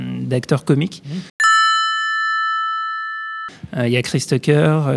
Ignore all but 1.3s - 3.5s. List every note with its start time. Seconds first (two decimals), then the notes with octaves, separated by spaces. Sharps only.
1.40 E6 A6